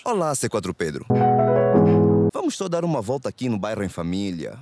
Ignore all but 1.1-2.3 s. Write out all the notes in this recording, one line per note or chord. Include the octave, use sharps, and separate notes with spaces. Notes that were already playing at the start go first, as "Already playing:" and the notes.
Already playing: B2 G#3 B3 F#5
F#5
E5
B4
C#5
G#2 E3 G#3 B3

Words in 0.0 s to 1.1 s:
Olá, C4 Pedro.